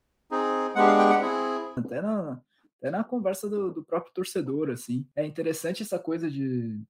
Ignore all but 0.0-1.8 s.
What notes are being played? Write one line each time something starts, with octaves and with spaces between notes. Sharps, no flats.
C4 D#4 G#4
G#3 B3 D4 G4 F#5
F5
G5
F#5
C4 E4 G#4